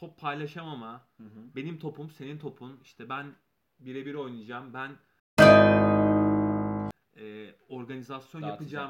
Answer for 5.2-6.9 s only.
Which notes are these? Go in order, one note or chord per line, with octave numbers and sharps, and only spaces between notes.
G#1 D#4 E4 D5 G6